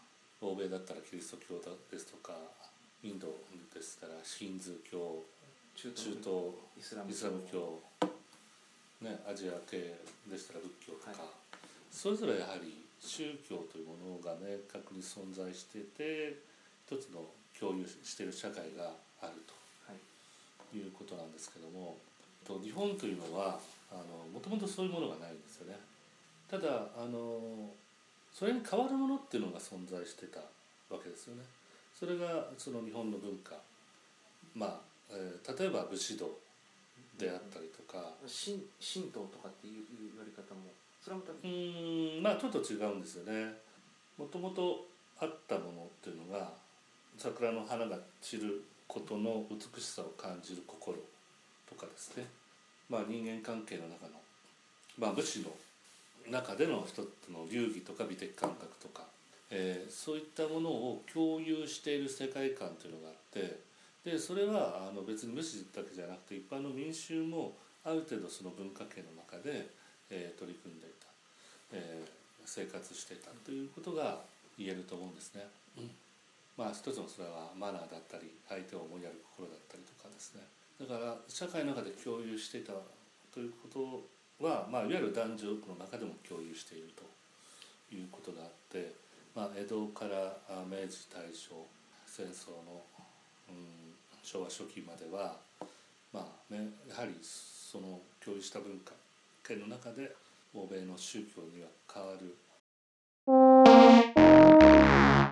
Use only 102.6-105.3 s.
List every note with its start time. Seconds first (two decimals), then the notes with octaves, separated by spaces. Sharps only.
103.29 C4
103.66 A#3
104.17 F1 D#4
104.60 C#2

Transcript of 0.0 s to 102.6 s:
欧米だったらキリスト教ですとかインドですからヒンズー教中中東イスラム教、ね、アジア系でしたら仏教とか、はいそれぞれやはり宗教というものが明確に存在していて一つの共有している社会があるはいということなんですけどもと日本というのはあのもともとそういうものがないんですよね。ただあのそれに代わるものっていうのが存在してたわけですよね。それがその日本の文化。まあ、えー例えば武士道であったりとか。神神道とかっていう言われ方も。それはうーんまあちょっと違うんですよね。もともとあったものっていうのが桜の花が散ることの美しさを感じる心とかですね。まあ人間関係の中のまあ武士の中での一つの流儀とか美的感覚とか、えーそういったものを共有している世界観というのがあってでそれはあの別に武士だけじゃなくて一般の民衆もある程度その文化圏の中で、えー取り組んでいた、えー生活していたということが言えると思うんですね。まあ一つのそれはマナーだったり相手を思いやる心だったりとかですねだから社会の中で共有していたということは、まあ、いわゆる男女の中でも共有しているということがあって、まあ、江戸から明治大正戦争の、うん、昭和初期までは、まあね、やはりその共有した文化圏の中で欧米の宗教には変わる